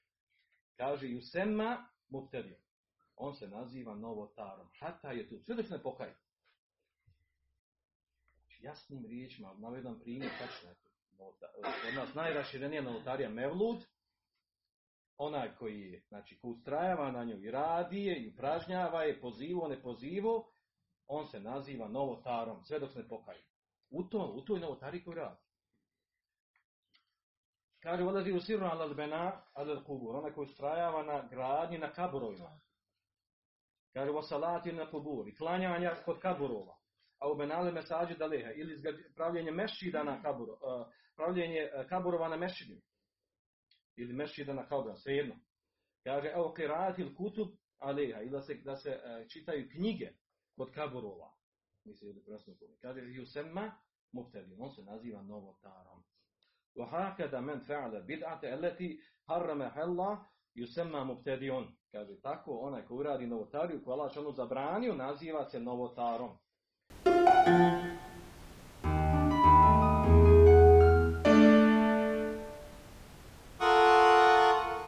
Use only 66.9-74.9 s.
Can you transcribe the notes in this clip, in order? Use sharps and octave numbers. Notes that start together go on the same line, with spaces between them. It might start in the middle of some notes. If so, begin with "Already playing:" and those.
F4
F#5
F3
D#2
D4
B5
D#2
A3
D#6
E2
G#4
F#5
F6
A3 D4 D5
F4 A4 A#4 F#5 C#6 D#6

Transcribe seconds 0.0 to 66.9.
Kaže, Jusema Mubtedio. On se naziva novotarom. Hata je tu. Sve dok ne pokaje. Znači, jasnim riječima, navedam primjer, tačno je to. Od nas najraširenija novotarija Mevlud, onaj koji je, znači, ko ustrajava na nju i radi je, i upražnjava je, pozivo, ne pozivo, on se naziva novotarom, sve dok ne pokaje. U, to, u toj novotari koji radi. Kaže, odlazi u sirnu al bena al kubur, ona koji strajava na gradnji na kaburovima. Kaže, u salati na kubur, i klanjanja kod kaburova. A u benale mesađi daleha, ili pravljenje mešida na kaburo, uh, pravljenje kaburova na mešidima. Ili mešida na kaburova, svejedno. Kaže, evo kiratil kutub aleha, ili da se, da se uh, čitaju knjige kod kaburova. Misli, ili Kaže, Jusema Muftedi, on se naziva novotarom. وهكذا من فعل بدعة التي حرمها الله يسمى مبتدئون kaže tako onaj ko uradi novotariju koju Allah ono zabranio naziva se novotarom